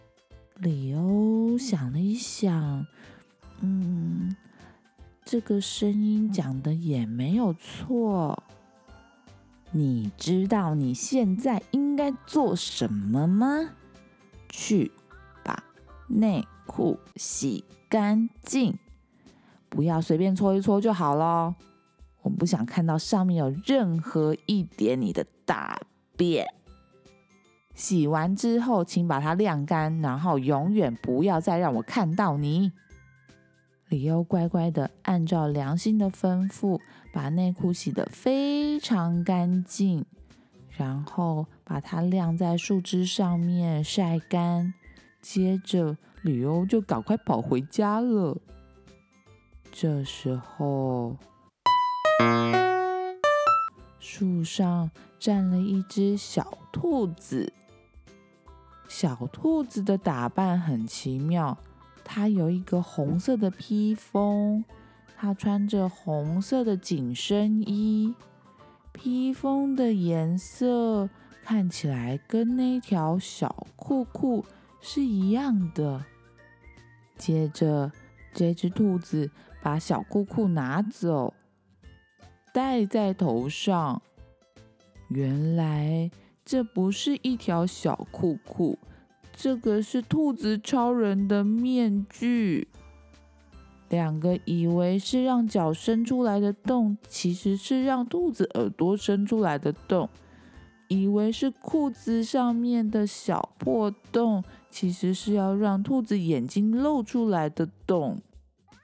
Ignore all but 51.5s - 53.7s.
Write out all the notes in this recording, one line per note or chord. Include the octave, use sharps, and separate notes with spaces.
B5
D#5
A#2
F#4
D5
E6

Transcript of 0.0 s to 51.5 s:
里欧想了一想，嗯，这个声音讲的也没有错。你知道你现在应该做什么吗？去把内裤洗干净，不要随便搓一搓就好咯。我不想看到上面有任何一点你的大便。洗完之后，请把它晾干，然后永远不要再让我看到你。李欧乖乖的按照良心的吩咐，把内裤洗得非常干净。然后把它晾在树枝上面晒干，接着李欧就赶快跑回家了。这时候，